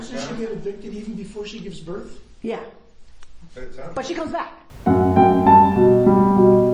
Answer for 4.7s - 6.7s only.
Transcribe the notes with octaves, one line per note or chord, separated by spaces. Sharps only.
F#2 F#5
F#2 G5
G3 A5
B2
G3
B2